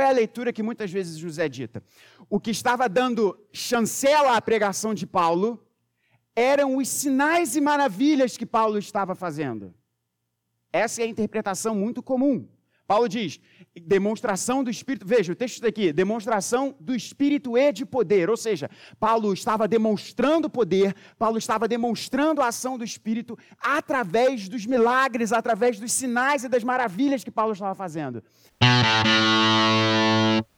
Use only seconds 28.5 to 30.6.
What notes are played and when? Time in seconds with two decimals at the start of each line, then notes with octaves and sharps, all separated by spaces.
28.62 B2
28.83 A2
29.04 A2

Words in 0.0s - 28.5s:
é a leitura que muitas vezes nos é dita? O que estava dando chancela à pregação de Paulo eram os sinais e maravilhas que Paulo estava fazendo. Essa é a interpretação muito comum. Paulo diz: demonstração do Espírito. Veja, o texto está aqui: demonstração do Espírito e de poder. Ou seja, Paulo estava demonstrando poder, Paulo estava demonstrando a ação do Espírito através dos milagres, através dos sinais e das maravilhas que Paulo estava fazendo.